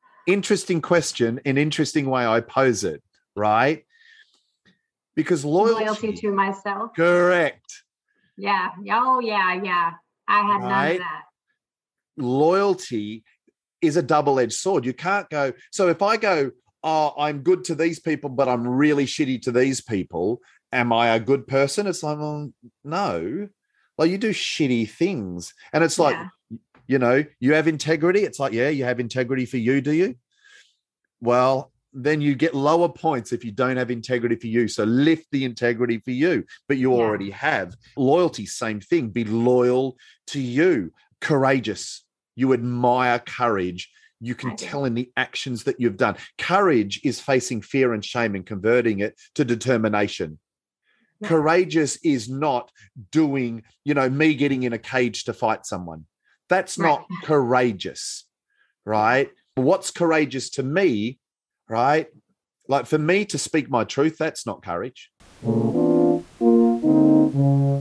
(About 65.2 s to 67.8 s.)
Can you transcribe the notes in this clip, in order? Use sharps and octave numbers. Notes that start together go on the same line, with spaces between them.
A#2 C#3 A3
E3 B3 C4 D4 F4
A#3 F4
D3 A#3 C4 D#4
C#3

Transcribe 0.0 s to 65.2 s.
Interesting question, an interesting way I pose it, right? Because loyalty, loyalty to myself. Correct. Yeah. Oh, yeah. Yeah. I had right? none of that. Loyalty is a double edged sword. You can't go. So if I go, oh, I'm good to these people, but I'm really shitty to these people, am I a good person? It's like, well, no. Like you do shitty things. And it's like, yeah. You know, you have integrity. It's like, yeah, you have integrity for you, do you? Well, then you get lower points if you don't have integrity for you. So lift the integrity for you, but you yeah. already have. Loyalty, same thing. Be loyal to you. Courageous. You admire courage. You can tell in the actions that you've done. Courage is facing fear and shame and converting it to determination. Yeah. Courageous is not doing, you know, me getting in a cage to fight someone. That's right. not courageous, right? What's courageous to me right? Like for me to speak my truth, that's not courage.